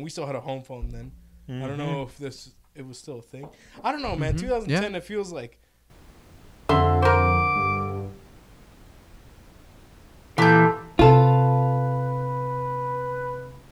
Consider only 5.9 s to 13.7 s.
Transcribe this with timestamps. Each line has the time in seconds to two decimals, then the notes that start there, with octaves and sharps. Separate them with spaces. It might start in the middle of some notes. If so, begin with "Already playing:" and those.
6.69 F2 D3 E5 C6
7.02 A#4 C5 D6
7.56 G2
10.38 A#2 E3 G4 A4 G6
10.99 C3 F4 A4 B4